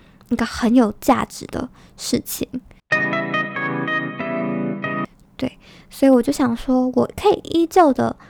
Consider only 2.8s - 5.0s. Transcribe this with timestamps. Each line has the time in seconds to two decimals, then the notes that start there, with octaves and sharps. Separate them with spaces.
2.92 C#3 E3 G3 B3 D#5
3.13 E5
3.34 D#5
3.56 C#3 E3 G3 B3 C#5
3.88 D#5
4.19 C#3 E3 G3 B3 E5
4.84 C#3 E3 G3 B3 D#5